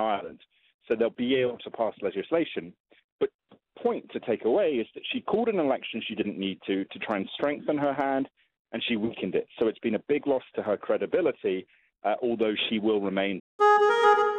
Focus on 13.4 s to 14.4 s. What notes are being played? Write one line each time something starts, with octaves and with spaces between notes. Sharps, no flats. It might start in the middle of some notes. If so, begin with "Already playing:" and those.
G#4
G#4
A#4
G#4
G#4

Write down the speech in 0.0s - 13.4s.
Ireland. So they'll be able to pass legislation. But the point to take away is that she called an election she didn't need to, to try and strengthen her hand, and she weakened it. So it's been a big loss to her credibility, uh, although she will remain